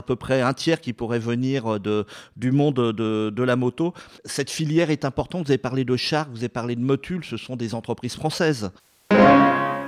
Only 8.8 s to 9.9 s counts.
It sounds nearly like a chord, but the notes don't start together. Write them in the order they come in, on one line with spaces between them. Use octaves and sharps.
G#3 C4 F4 C#4 C#3